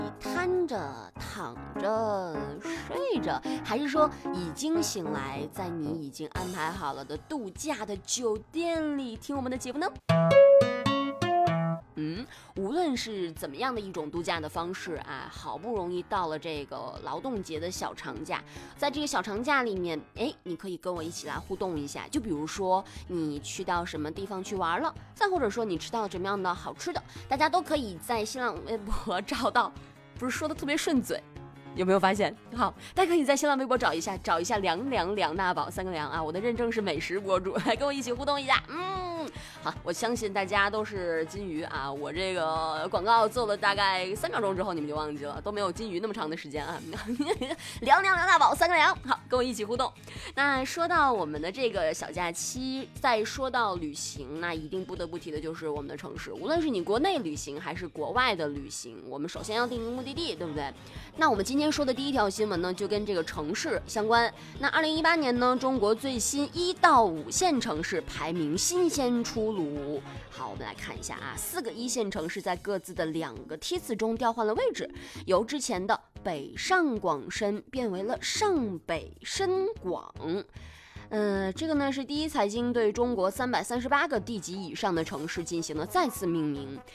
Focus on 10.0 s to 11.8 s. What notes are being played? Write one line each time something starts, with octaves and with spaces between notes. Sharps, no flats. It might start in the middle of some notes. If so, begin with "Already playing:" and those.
E3
C#5
B3
C#4
F4
E3